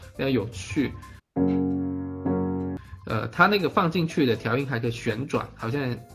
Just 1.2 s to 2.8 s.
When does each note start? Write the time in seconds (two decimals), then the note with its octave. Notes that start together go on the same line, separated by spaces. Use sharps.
1.36 F#2 C#3 F#3 A#3 C#4
2.25 F#2 C#3 F#3 A#3 C#4